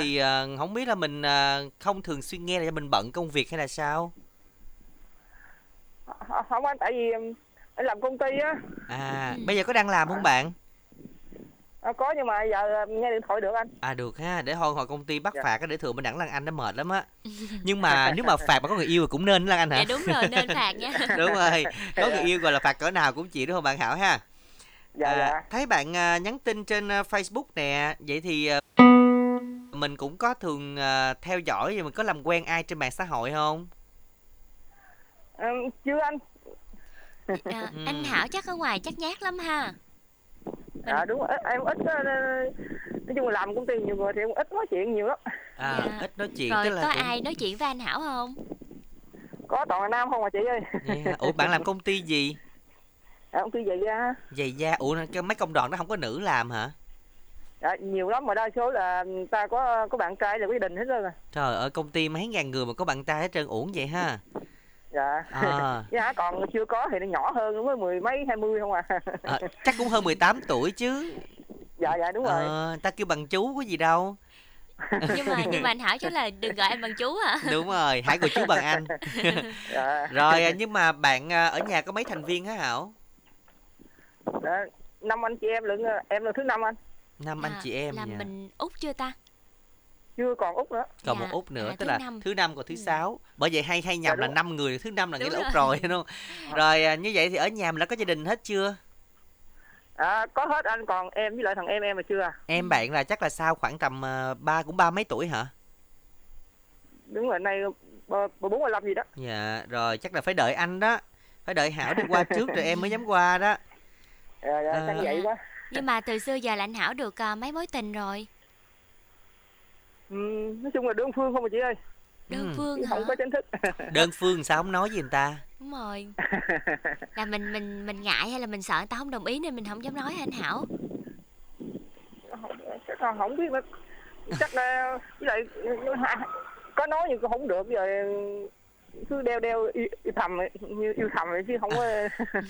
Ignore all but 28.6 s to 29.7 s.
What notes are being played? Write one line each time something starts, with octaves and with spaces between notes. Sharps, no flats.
B3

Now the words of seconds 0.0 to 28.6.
thì à, không biết là mình à, không thường xuyên nghe là do mình bận công việc hay là sao? Ờ, không anh tại vì em làm công ty á À, Ừ. bây giờ có đang làm không bạn? Ờ, có nhưng mà giờ nghe điện thoại được anh À được ha, để thôi hồi công ty bắt Dạ. phạt á, để thường bên đẳng Lan Anh nó mệt lắm á. Nhưng mà nếu mà phạt mà có người yêu thì cũng nên Lan Anh hả? Dạ đúng rồi, nên phạt nha. đúng rồi, có người yêu gọi là phạt cỡ nào cũng chịu đúng không bạn Hảo ha? dạ À, dạ thấy bạn à, nhắn tin trên à, Facebook nè, vậy thì à,